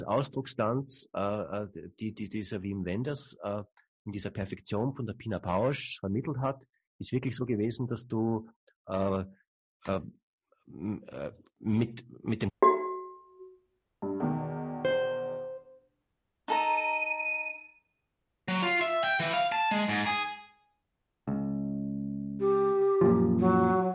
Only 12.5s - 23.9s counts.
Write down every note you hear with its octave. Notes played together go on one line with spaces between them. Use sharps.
F#4
G2
E2 B2 D#3
C5
D#4 A4 A#5 D#7
F#3
F4
E5
G5
E3
F5
A5
G#3
G#2
G#4
C#2
G4
F#2 A#2 F3
F#3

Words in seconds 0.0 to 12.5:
Ausdruckstanz, äh, äh, die, die dieser Wim Wenders in dieser Perfektion von der Pina Pausch vermittelt hat, ist wirklich so gewesen, dass du mit, mit dem